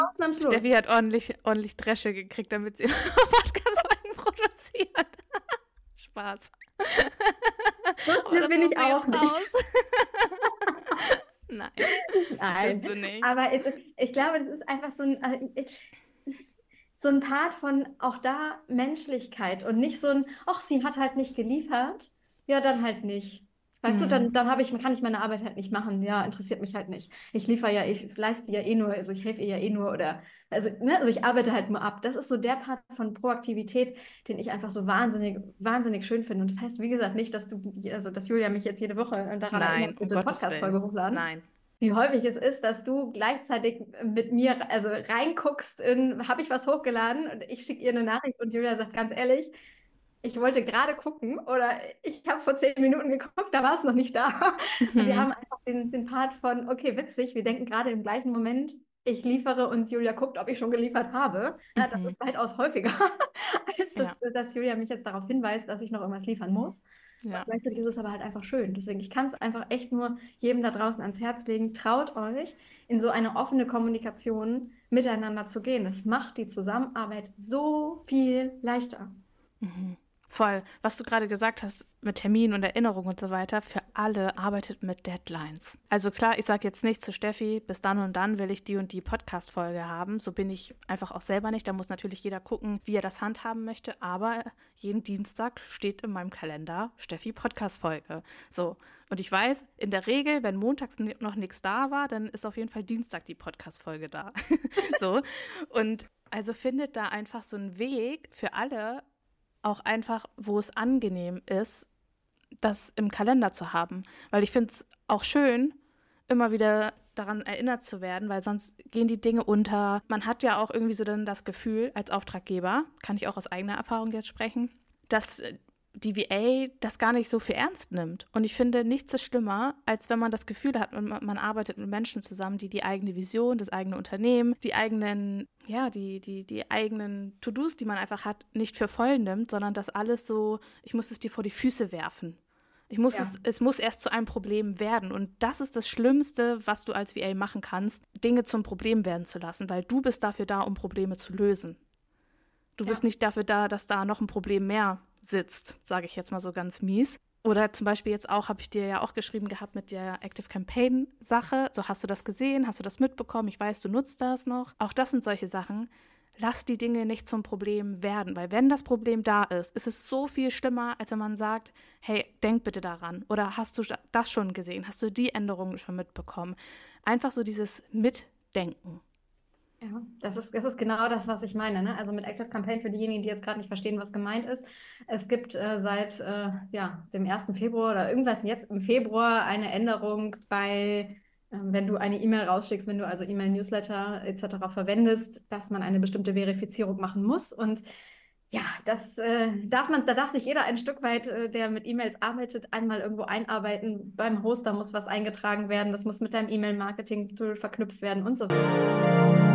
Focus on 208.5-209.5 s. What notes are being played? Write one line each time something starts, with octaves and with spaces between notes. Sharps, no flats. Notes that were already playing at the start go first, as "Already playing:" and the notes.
Already playing: D3 F3 G#3 A#4 D5
D5 F5